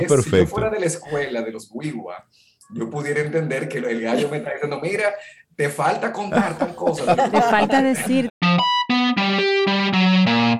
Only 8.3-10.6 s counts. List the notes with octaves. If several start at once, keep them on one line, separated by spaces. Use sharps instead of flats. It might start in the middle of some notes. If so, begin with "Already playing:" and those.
F3
B5
B3
G3
G4
G3
F#3
A#2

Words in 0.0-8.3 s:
perfecto. Si yo fuera de la escuela de los Wiwa, yo pudiera entender que el gallo me está diciendo, mira, te falta contar tal cosa. Te falta decir,